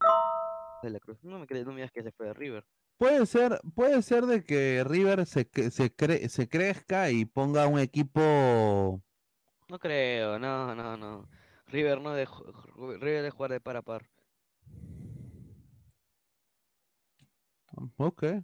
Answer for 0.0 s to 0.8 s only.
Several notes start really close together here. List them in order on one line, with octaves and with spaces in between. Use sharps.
E6 E5 D#6 C6 A#5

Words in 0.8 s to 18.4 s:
de la Cruz? No me crees, no me digas que se fue de River. Puede ser, puede ser de que River se, se, cre- se crezca y ponga un equipo. No creo, no, no, no. River no de River de jugar de par a par. Ok,